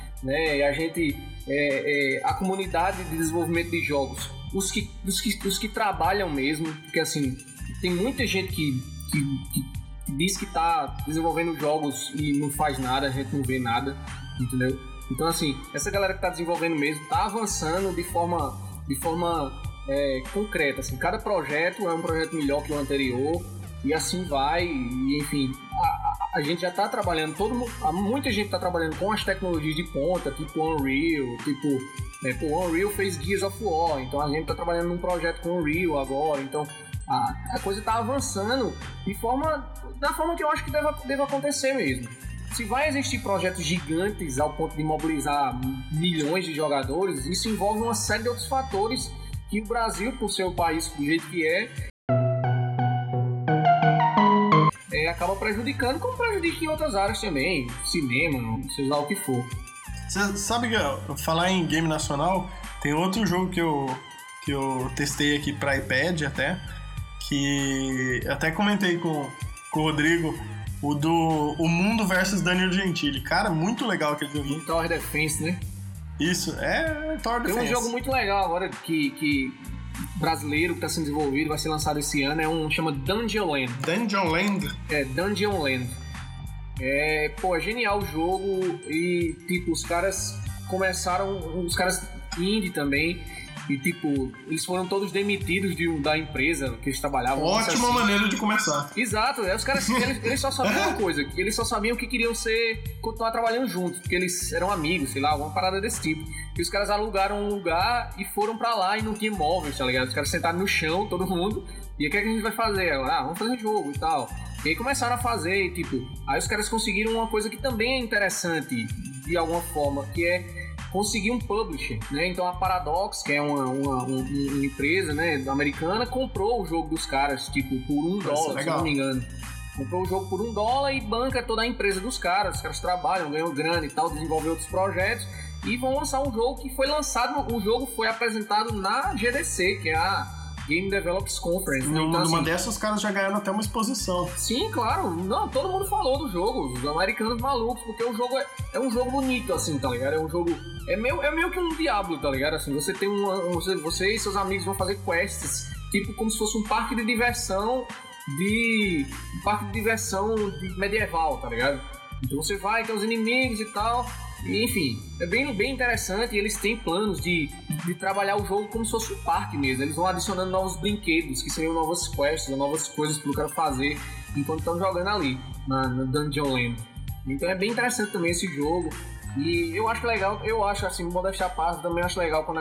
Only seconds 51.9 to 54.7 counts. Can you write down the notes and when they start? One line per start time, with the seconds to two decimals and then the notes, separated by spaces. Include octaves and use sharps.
52.09 B2 E5
52.44 B2 F#5
52.78 B2 F#5
53.13 B2
53.48 D#3 F#5
53.65 F5
53.82 D#3 F#5
54.00 A#5
54.17 G#3 B5
54.52 D#3 C6